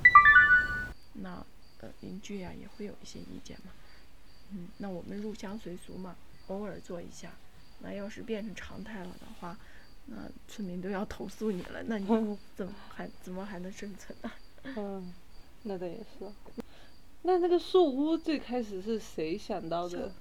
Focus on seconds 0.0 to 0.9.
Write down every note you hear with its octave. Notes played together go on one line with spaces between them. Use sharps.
B6
D6
A6
F#6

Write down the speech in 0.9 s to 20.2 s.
那呃邻居呀也会有一些意见嘛。嗯，那我们入乡随俗嘛，偶尔做一下。那要是变成常态了的话，那村民都要投诉你了，那你怎么还怎么还能生存呢？嗯，那倒也是。那那个树屋最开始是谁想到的？